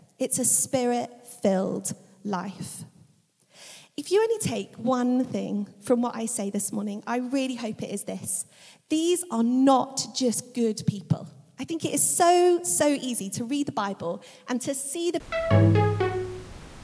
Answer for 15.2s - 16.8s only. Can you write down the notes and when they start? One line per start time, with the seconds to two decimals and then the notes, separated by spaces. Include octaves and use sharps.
15.32 E5
15.51 G#2 E3 C#5
15.75 G#4
16.00 F#4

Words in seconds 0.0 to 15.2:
It's a spirit filled life. If you only take one thing from what I say this morning, I really hope it is this. These are not just good people. I think it is so, so easy to read the Bible and to see the